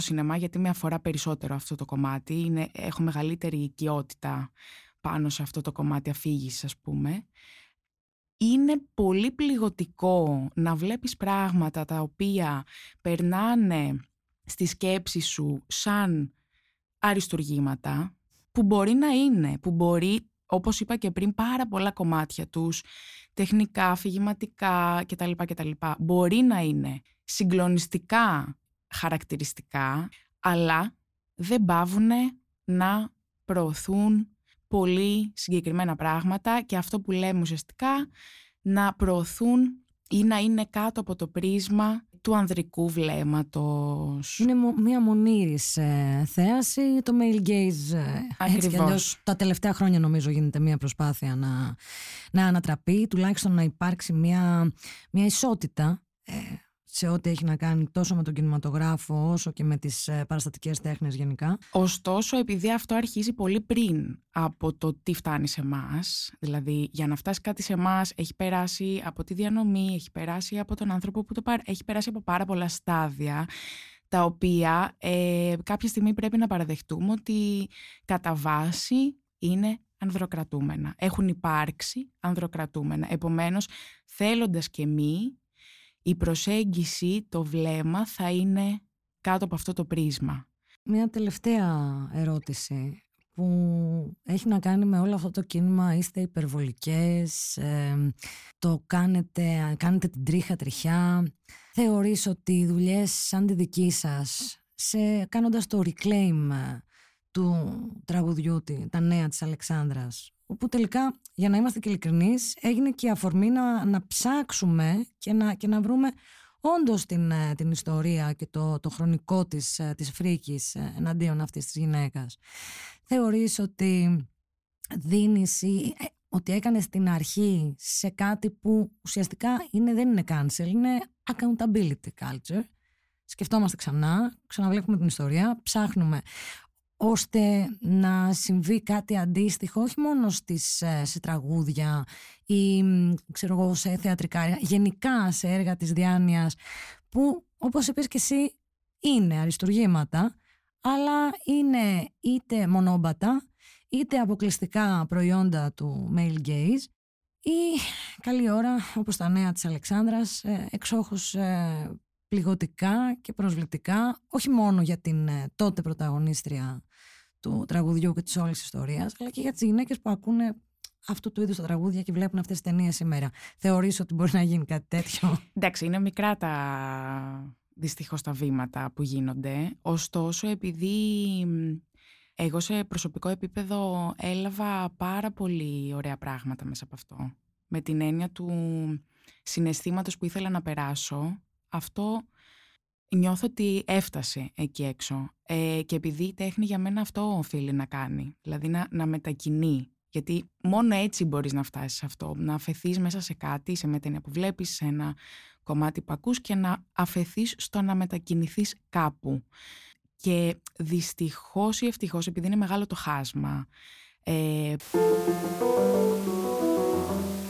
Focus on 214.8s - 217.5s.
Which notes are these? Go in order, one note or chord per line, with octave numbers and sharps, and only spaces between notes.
F3 A4
F3
F3
F3
B3 A#4
G3
G3 A4
G3
F#3
B3
B3 E4
F#3
F2
G3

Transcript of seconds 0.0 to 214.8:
σινεμά, γιατί με αφορά περισσότερο αυτό το κομμάτι, είναι, έχω μεγαλύτερη οικειότητα πάνω σε αυτό το κομμάτι αφήγησης, ας πούμε, είναι πολύ πληγωτικό να βλέπεις πράγματα τα οποία περνάνε στη σκέψη σου σαν αριστουργήματα, που μπορεί να είναι, που μπορεί όπως είπα και πριν, πάρα πολλά κομμάτια τους, τεχνικά, αφηγηματικά κτλ. κτλ. Μπορεί να είναι συγκλονιστικά χαρακτηριστικά, αλλά δεν πάβουν να προωθούν πολύ συγκεκριμένα πράγματα και αυτό που λέμε ουσιαστικά να προωθούν ή να είναι κάτω από το πρίσμα του ανδρικού βλέμματος. Είναι μο- μία μονήρης ε, θέαση, το male gaze ε, έτσι κι Ακριβώς. αλλιώς τα τελευταία χρόνια νομίζω γίνεται μία προσπάθεια να, να ανατραπεί, τουλάχιστον να υπάρξει μία, μία ισότητα ε, σε ό,τι έχει να κάνει τόσο με τον κινηματογράφο όσο και με τις ε, παραστατικές τέχνες γενικά. Ωστόσο, επειδή αυτό αρχίζει πολύ πριν από το τι φτάνει σε εμάς, δηλαδή για να φτάσει κάτι σε εμάς, έχει περάσει από τη διανομή, έχει περάσει από τον άνθρωπο που το πάρει, έχει περάσει από πάρα πολλά στάδια, τα οποία ε, κάποια στιγμή πρέπει να παραδεχτούμε ότι κατά βάση είναι ανδροκρατούμενα. Έχουν υπάρξει ανδροκρατούμενα. Επομένως, θέλοντας και μη, η προσέγγιση, το βλέμμα θα είναι κάτω από αυτό το πρίσμα. Μια τελευταία ερώτηση που έχει να κάνει με όλο αυτό το κίνημα είστε υπερβολικές, ε, το κάνετε, κάνετε την τρίχα τριχιά. Θεωρείς ότι οι δουλειές σαν τη δική σας, σε, κάνοντας το reclaim ε, του τραγουδιού τη- τα νέα της Αλεξάνδρας, όπου τελικά, για να είμαστε και ειλικρινείς, έγινε και η αφορμή να, να ψάξουμε και να, και να βρούμε όντως την, ε, την ιστορία και το, το χρονικό της, ε, της φρίκης ε, εναντίον αυτής της γυναίκας. Θεωρείς ότι δίνεις ή, ε, ότι έκανες στην αρχή σε κάτι που ουσιαστικά είναι, δεν είναι cancel, είναι accountability culture. Σκεφτόμαστε ξανά, ξαναβλέπουμε την ιστορία, ψάχνουμε ώστε να συμβεί κάτι αντίστοιχο όχι μόνο στις, ε, σε τραγούδια ή μ, ξέρω εγώ, σε θεατρικά έργα, γενικά σε έργα της διάνοιας που όπως είπες και εσύ είναι αριστουργήματα αλλά είναι είτε μονόμπατα είτε αποκλειστικά προϊόντα του male gaze. Ή καλή ώρα όπως τα νέα της Αλεξάνδρας ε, εξόχως ε, πληγωτικά και προσβλητικά όχι μόνο για την ε, τότε πρωταγωνίστρια του τραγουδιού και της όλης ιστορίας αλλά και για τις γυναίκες που ακούνε αυτού του είδους τα τραγούδια και βλέπουν αυτές τις ταινίες σήμερα. Θεωρείς ότι μπορεί να γίνει κάτι τέτοιο; Εντάξει, είναι μικρά τα δυστυχώς τα βήματα που γίνονται. Ωστόσο, επειδή μ, εγώ σε προσωπικό επίπεδο έλαβα πάρα πολύ ωραία πράγματα μέσα από αυτό. Με την έννοια του συναισθήματος που ήθελα να περάσω, αυτό νιώθω ότι έφτασε εκεί έξω. Ε, και επειδή η τέχνη για μένα αυτό οφείλει να κάνει, δηλαδή να, να μετακινεί. Γιατί μόνο έτσι μπορείς να φτάσεις σε αυτό, να αφαιθείς μέσα σε κάτι, σε μια ταινία που βλέπεις, σε ένα κομμάτι που ακούς και να αφαιθείς στο να μετακινηθείς κάπου. Και δυστυχώς ή ευτυχώς, επειδή είναι μεγάλο το χάσμα, ε,